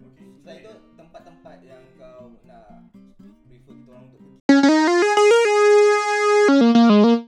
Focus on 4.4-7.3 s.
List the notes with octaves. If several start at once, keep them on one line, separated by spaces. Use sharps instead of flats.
C#4
C#4
D#4
F4
G#4
G#4
A#4
G#4
C#4
A#3
A#3
G#3
A#3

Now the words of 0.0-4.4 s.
Okey. Selain itu tempat-tempat yang kau nak prefer kita orang untuk pergi.